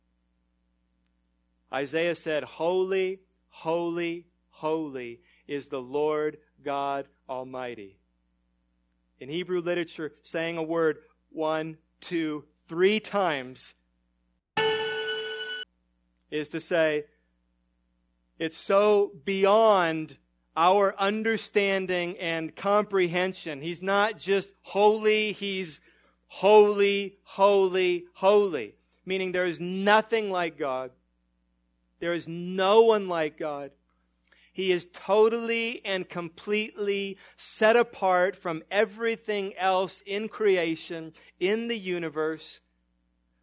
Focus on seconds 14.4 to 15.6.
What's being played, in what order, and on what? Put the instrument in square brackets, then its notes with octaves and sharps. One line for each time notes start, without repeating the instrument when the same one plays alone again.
[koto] A4 [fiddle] F#6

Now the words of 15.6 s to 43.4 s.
is to say, it's so beyond our understanding and comprehension. He's not just holy, he's holy, holy, holy. Meaning there is nothing like God. There is no one like God. He is totally and completely set apart from everything else in creation, in the universe.